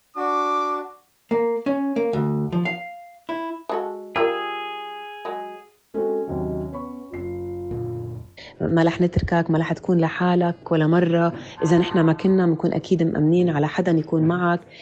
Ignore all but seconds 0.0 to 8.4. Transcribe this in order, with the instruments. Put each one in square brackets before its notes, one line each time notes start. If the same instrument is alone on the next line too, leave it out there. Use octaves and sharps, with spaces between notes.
[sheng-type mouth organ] D4 F#4 [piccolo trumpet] D6
[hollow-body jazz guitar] A#3
C#4
A#3
D2
F3
F5
E4
[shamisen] G#3 F#4 A4
[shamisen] G3 F4 A#4 [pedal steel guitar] G#4 E6
[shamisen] F#3 G#3
[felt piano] G#3 C4 F#4 [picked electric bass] C#4 [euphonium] A4
[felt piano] D#2 C3 D#3 [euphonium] F#3
[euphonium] B3 [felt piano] C#5 B5 C#6
[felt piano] F#1 C7 [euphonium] F4
[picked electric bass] D2 A#2